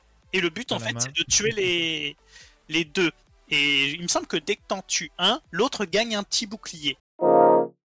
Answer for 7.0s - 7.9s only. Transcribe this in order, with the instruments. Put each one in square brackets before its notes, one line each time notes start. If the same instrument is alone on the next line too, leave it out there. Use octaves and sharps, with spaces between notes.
[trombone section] C#3 F3 A#3 D#4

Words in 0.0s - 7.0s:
et le but T'as en fait c'est de tuer les, les deux. Et il me semble que dès que t'en tues un, l'autre gagne un petit bouclier,